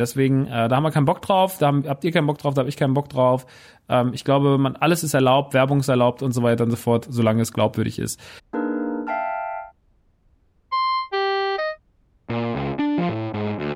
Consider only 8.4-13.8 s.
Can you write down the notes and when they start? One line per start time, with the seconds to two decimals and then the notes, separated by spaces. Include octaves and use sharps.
8.53 A#3 D4 D#4 G#4 A#4 B4
9.07 E5 F5 G5 A5 F6
10.72 C6
11.13 G4
11.58 D#5
12.29 A#2
12.55 C#2
12.79 D4
12.98 F3
13.09 A2
13.34 G#2
13.59 D2